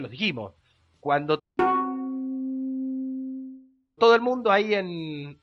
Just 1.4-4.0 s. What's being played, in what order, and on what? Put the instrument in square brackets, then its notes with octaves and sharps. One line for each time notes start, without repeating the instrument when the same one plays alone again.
[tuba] C4 [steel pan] F#4